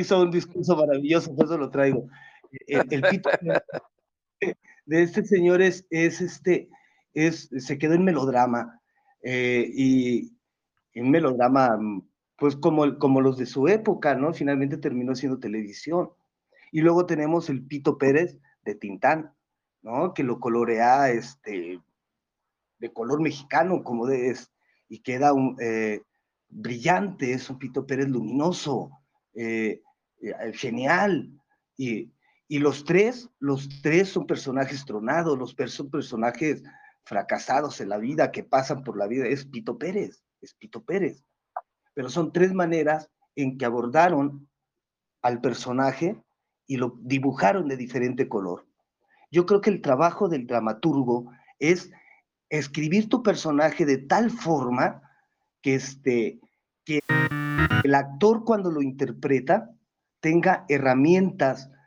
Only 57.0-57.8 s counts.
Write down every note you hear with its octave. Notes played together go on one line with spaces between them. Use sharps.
C3 D#3 A#4
D3
D#2 D#3 E4 F4 A#5
G#2 B2 D#3 F#5 F6